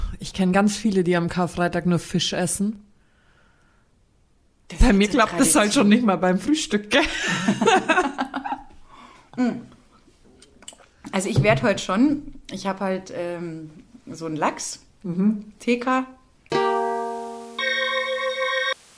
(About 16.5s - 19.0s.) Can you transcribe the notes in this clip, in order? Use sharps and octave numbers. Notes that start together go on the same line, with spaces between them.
A#3 G4
C5 C#6 A#6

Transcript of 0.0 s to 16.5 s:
ich kenne ganz viele, die am Karfreitag nur Fisch essen. Das Bei mir klappt das halt schon nicht mal beim Frühstück, gell? Also ich werde heute schon, ich habe halt ähm, so einen Lachs, TK,